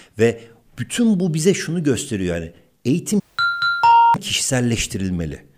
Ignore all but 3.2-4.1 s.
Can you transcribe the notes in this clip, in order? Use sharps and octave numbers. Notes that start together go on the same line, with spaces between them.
F6
F6
A#5